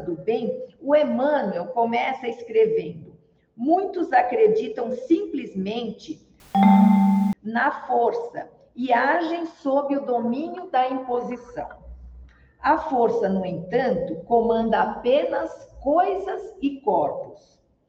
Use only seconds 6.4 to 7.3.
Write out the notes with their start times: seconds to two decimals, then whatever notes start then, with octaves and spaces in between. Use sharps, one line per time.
6.55 G3
6.63 A3